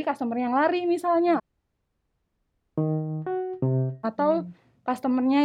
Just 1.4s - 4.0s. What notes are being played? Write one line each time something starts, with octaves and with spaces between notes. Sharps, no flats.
D#3
F#4
C3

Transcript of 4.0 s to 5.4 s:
atau Hmm. customernya